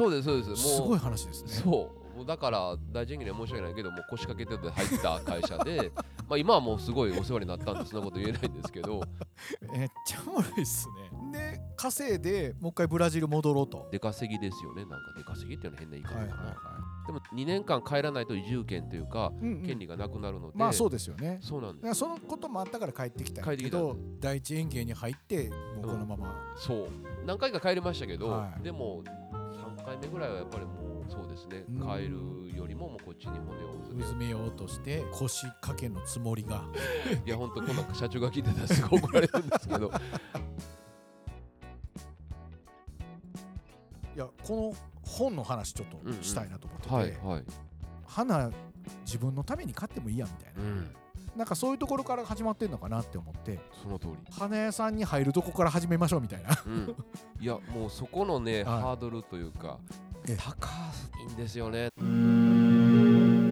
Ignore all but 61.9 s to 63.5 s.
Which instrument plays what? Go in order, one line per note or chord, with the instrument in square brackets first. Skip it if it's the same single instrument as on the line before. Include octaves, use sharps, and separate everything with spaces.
[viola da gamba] A#2 [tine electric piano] F#3
[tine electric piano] F#3
F#3
B2
G#4
F#3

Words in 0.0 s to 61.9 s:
そうですそうですもうすごい話ですね。そうだから大臣には申し訳ないけどもう腰掛けてて入った会社でまあ今はもうすごいお世話になったんでそんなこと言えないんですけど。めっちゃおもろいっすね。で稼いでもう一回ブラジル戻ろうと。出稼ぎですよね。なんか出稼ぎっていうのは変な言い方かな、はいはいはでも2年間帰らないと移住権というかい。うんうん。権利がなくなるので、まあそうですよね。そうなんです。そのこともあったから帰ってきたけ帰ってきたんど第一園芸に入ってもうこのまま、そう。何回か帰りましたけど、はい。でも3回目ぐらいはやっぱりもうそうですね。うん。帰るよりももうこっちに骨を。うずめようとして腰掛けのつもりが。いや本当こんなん社長が聞いてたらすごい怒られるんですけど。いやこの本の話ちょっとしたいなと思ってて、はいはい、花自分のために買ってもいいやみたいな、うん、なんかそういうところから始まってんのかなって思って。その通り。花屋さんに入るとこから始めましょうみたいな。うん、いやもうそこのね、 はい。ハードルというかええ。高いんですよね。